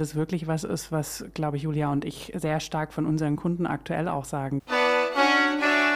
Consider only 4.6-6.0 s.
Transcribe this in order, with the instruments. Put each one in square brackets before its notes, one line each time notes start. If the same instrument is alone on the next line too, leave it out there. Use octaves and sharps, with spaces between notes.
[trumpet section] B3 [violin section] E4 B4 D5 A5
[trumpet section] C#4 [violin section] D4 F#4 C#5 F#5
[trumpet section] D4 [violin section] F#4 C#5 E5 G#5